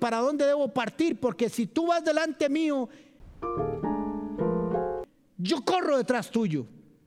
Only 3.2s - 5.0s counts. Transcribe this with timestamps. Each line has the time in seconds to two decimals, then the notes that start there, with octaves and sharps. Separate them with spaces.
3.42 F4 A#4 D6
3.56 D#1 D#3 G#4 A4 F5
3.83 G#3 A3 D4 G#5 A#5
4.38 F3 G#3 A3 A#4 B4
4.71 F#4 G#4 A4 C5 F5 G#5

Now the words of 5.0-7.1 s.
yo corro detrás tuyo.